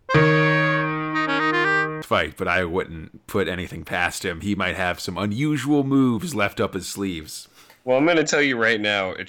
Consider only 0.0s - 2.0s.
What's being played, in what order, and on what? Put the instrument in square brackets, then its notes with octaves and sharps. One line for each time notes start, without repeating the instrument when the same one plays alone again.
[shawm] C5
[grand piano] D#3 [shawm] C#5
[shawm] D#4
C#4
D#4
F4
G4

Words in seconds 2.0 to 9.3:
fight, but I wouldn't put anything past him. He might have some unusual moves left up his sleeves. well, I'm gonna tell you right now, it